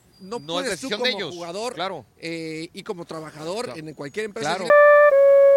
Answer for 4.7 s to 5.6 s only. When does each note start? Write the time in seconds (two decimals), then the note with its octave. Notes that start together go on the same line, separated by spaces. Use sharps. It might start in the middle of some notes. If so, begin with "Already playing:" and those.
Already playing: D5
5.11 C#5